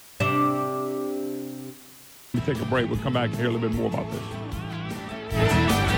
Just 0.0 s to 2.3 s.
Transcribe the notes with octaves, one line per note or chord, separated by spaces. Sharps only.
C3 D4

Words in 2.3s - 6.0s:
me take a break. We'll come back and hear a little bit more about this.